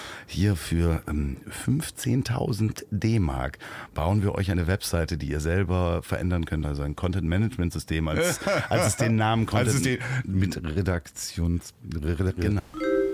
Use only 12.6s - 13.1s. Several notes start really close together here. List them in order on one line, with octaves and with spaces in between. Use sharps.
D#4 E4 C5 G4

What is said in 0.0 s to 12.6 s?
hier für ähm, 15.000 D-Mark bauen wir euch eine Webseite, die ihr selber verändern könnt, also ein Content-Management-System, als, als es den Namen Content... Also die, mit Redaktions, Reda- Genau.